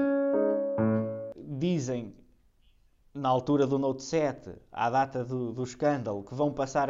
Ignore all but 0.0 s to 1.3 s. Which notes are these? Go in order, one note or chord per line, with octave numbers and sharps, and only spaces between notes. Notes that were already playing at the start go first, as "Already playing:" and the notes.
Already playing: C#4
G#3 D#4
A2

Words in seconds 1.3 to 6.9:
dizem na altura do Note 7, à data do, do escândalo, que vão passar